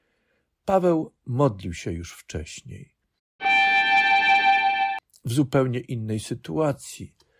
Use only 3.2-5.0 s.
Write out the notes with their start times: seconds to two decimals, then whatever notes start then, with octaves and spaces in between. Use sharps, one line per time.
3.43 G5 A5